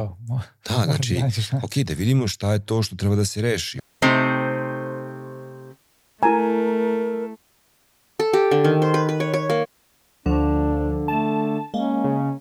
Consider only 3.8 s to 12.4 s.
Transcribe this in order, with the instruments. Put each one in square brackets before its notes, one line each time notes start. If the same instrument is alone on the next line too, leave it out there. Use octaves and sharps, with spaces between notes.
[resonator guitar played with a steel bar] C3 A3 C4 D#4 C5
[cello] A3 [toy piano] E4 A#5 [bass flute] A#4 [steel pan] G#5
[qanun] A4
G4
D3
D#3
C5
B4
B4
C#5
C#5
A#3
[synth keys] D2 F3 [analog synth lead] D3 [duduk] D4
[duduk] A3 [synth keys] A5
[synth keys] G#3 A#3 [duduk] C#4
[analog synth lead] C#3